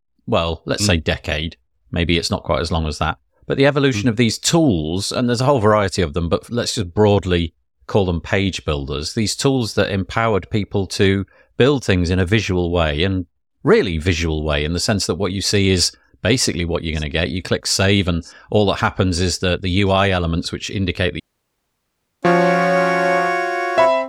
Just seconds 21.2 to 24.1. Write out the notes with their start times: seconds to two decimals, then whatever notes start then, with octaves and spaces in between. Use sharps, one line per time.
22.25 F3 C#4 F4 F#4 C#5
23.78 C4 E5 B5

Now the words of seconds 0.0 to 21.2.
well, let's mm. say decade. Maybe it's not quite as long as that. But the evolution mm. of these tools, and there's a whole variety of them, but let's just broadly call them page builders, these tools that empowered people to build things in a visual way and really visual way in the sense that what you see is basically what you're going to get. You click save and all that happens is that the UI elements, which indicate that